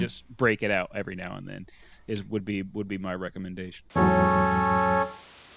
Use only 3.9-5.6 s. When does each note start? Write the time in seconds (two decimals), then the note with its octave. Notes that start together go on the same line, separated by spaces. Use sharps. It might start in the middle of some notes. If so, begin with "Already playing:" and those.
3.96 E2 G#2 F#3 C#4 A4 C#5